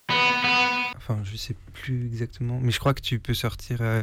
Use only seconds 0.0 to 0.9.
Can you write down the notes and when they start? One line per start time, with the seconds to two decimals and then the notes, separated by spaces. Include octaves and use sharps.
0.10 B3
0.44 B3